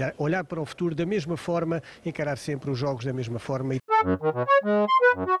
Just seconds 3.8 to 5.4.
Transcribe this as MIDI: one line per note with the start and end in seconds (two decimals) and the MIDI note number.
3.90 4.01 69
4.02 4.14 42
4.22 4.30 51
4.33 4.43 47
4.48 4.58 73
4.64 4.85 56
4.88 4.97 84
5.02 5.12 71
5.13 5.24 42
5.26 5.35 66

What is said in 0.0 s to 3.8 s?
olhar para o futuro da mesma forma, encarar sempre os jogos da mesma forma e